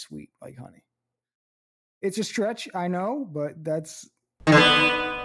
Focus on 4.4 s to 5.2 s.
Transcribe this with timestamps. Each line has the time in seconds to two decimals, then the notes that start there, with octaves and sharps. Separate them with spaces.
4.47 D#3
4.52 D3
4.57 B3